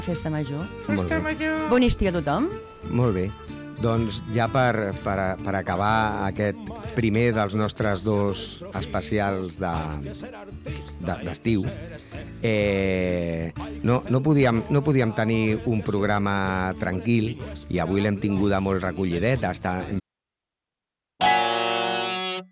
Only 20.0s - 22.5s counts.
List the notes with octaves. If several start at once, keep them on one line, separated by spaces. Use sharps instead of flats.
A#2 F#3 F#5 G#5 B6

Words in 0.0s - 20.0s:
festa major. Molt bé. Bon estiu a tothom. Molt bé. Doncs ja per, per, per acabar aquest primer dels nostres dos especials de- de- d'estiu, eh, no, no, podíem, no podíem tenir un programa tranquil i avui l'hem tinguda molt recollidet, està en